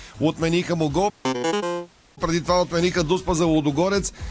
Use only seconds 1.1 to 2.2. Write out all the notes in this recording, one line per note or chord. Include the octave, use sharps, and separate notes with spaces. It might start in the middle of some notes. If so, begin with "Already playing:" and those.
C3
B2
E3
G#3
F3